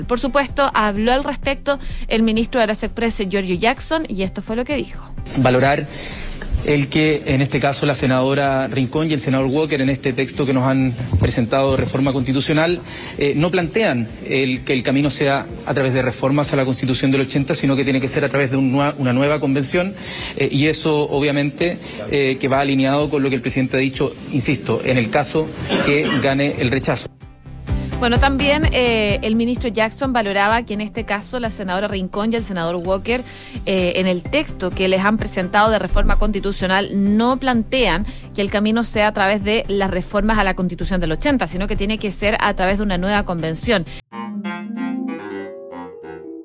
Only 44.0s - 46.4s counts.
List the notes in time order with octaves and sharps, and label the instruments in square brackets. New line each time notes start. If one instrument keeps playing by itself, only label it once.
[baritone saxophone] A#2 [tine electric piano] G#3
[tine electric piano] G#3
G3
[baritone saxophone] F3 [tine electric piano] G#3
[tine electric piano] G#3
A#3
[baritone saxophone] F3 [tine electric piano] C4
[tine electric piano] C4
F4
[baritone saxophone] E3 [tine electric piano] G#4
[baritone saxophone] G#2 [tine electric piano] G4
[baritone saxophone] G2 [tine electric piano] F4
[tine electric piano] C#5
[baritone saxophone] F2 [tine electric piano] C5
[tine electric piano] A#4
G#4
[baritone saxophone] E2 [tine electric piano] G4
[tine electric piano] F4
E4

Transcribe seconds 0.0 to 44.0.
Por supuesto, habló al respecto el ministro de la SECPRES, Giorgio Jackson, y esto fue lo que dijo. Valorar el que en este caso la senadora Rincón y el senador Walker en este texto que nos han presentado de reforma constitucional eh, no plantean el, que el camino sea a través de reformas a la constitución del 80, sino que tiene que ser a través de una nueva convención eh, y eso obviamente eh, que va alineado con lo que el presidente ha dicho, insisto, en el caso que gane el rechazo. Bueno, también eh, el ministro Jackson valoraba que en este caso la senadora Rincón y el senador Walker eh, en el texto que les han presentado de reforma constitucional no plantean que el camino sea a través de las reformas a la constitución del 80, sino que tiene que ser a través de una nueva convención.